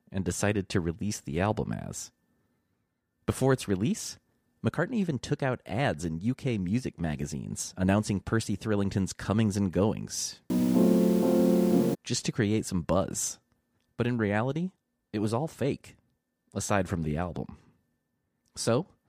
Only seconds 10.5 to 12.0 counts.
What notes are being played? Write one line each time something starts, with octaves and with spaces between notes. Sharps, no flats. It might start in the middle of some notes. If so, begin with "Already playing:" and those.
Already playing: A#2 F#3 B3 D#4
F#3 A3 C4 F4
F#3 A3 C4 F4
C#3 F3 A#3 C#4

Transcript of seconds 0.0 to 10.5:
and decided to release the album as. Before its release, McCartney even took out ads in UK music magazines announcing Percy Thrillington's comings and goings,